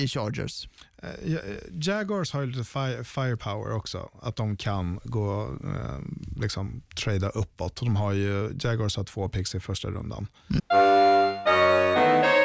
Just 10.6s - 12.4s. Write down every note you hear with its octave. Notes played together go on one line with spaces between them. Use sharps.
G2 F5
F#2 C#4 C#5 D#5
D#3 E3 A3 B3 D#4
D#4 C5 C#5